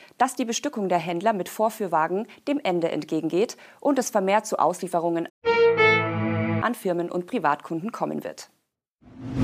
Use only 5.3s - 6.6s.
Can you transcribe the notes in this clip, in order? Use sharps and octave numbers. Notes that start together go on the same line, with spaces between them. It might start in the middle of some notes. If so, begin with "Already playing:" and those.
A2 E3 A#4
A4